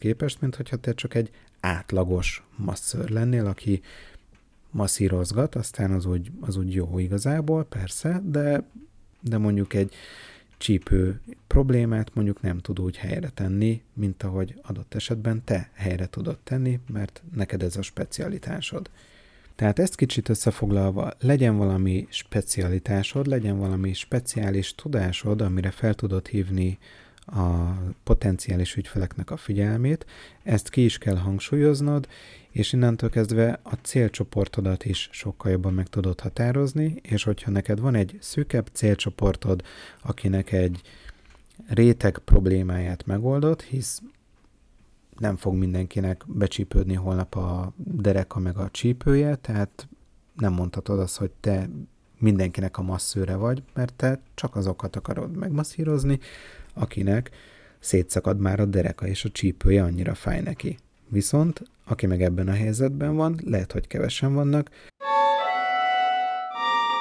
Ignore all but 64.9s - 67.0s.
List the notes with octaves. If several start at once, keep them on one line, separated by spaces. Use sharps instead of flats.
C#5 A5
E5 F#5
A#5 D6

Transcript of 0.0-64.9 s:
képest, mint hogyha te csak egy átlagos masször lennél, aki masszírozgat, aztán az úgy, az úgy jó igazából, persze, de, de mondjuk egy csípő problémát mondjuk nem tud úgy helyre tenni, mint ahogy adott esetben te helyre tudod tenni, mert neked ez a specialitásod. Tehát ezt kicsit összefoglalva, legyen valami specialitásod, legyen valami speciális tudásod, amire fel tudod hívni a potenciális ügyfeleknek a figyelmét, ezt ki is kell hangsúlyoznod, és innentől kezdve a célcsoportodat is sokkal jobban meg tudod határozni, és hogyha neked van egy szűkebb célcsoportod, akinek egy réteg problémáját megoldod, hisz nem fog mindenkinek becsípődni holnap a dereka meg a csípője, tehát nem mondhatod azt, hogy te mindenkinek a masszőre vagy, mert te csak azokat akarod megmasszírozni, akinek szétszakad már a dereka és a csípője annyira fáj neki. Viszont, aki meg ebben a helyzetben van, lehet, hogy kevesen vannak,